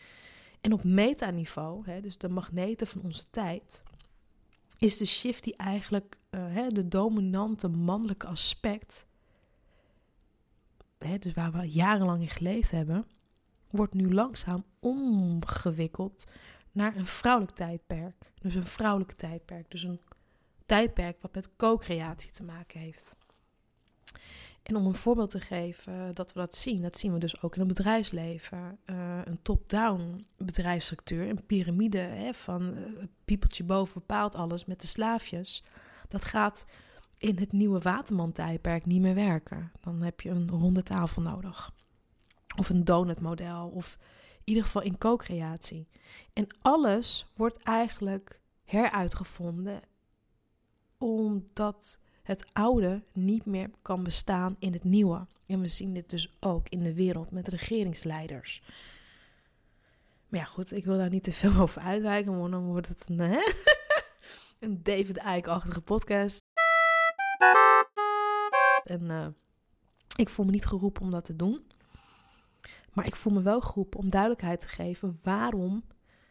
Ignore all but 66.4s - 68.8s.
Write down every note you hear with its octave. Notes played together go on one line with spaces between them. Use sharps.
E5
G5
F#4 B4 G#5 A5
G4 A4 C5
G#4
C5 C#5 G5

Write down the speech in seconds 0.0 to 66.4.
En op metaniveau, dus de magneten van onze tijd, is de shift die eigenlijk uh, de dominante mannelijke aspect, hè, dus waar we jarenlang in geleefd hebben, wordt nu langzaam omgewikkeld naar een vrouwelijk tijdperk. Dus een vrouwelijk tijdperk. Dus een tijdperk wat met co-creatie te maken heeft. En om een voorbeeld te geven dat we dat zien, dat zien we dus ook in het bedrijfsleven. Uh, een top-down bedrijfsstructuur, een piramide hè, van uh, piepeltje boven bepaalt alles met de slaafjes. Dat gaat in het nieuwe Waterman-tijdperk niet meer werken. Dan heb je een ronde tafel nodig. Of een donutmodel, of in ieder geval in co-creatie. En alles wordt eigenlijk heruitgevonden omdat het oude niet meer kan bestaan in het nieuwe. En we zien dit dus ook in de wereld met regeringsleiders. Maar ja, goed, ik wil daar niet te veel over uitwijken, want dan wordt het een, David Icke-achtige podcast.